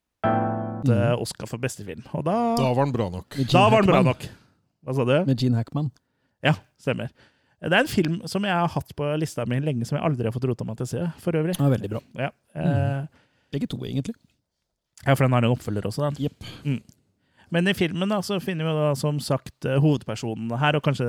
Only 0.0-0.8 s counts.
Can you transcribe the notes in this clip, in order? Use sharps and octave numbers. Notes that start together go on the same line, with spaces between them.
A2 F3 B3 D4 E5 G5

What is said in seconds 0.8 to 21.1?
mm. Oscar for beste film. Og da, Da var den bra nok. da var den bra nok. Hva sa du? Med Gene Hackman. Ja, stemmer. Det er en film som jeg har hatt på lista mi lenge, som jeg aldri har fått rota meg til å se, for øvrig. Ja, veldig bra. Ja, eh, Begge to, egentlig. ja for den har en oppfølger også, den. Yep. Mm. Men i filmen da, så finner vi da som sagt eh, hovedpersonen her, og kanskje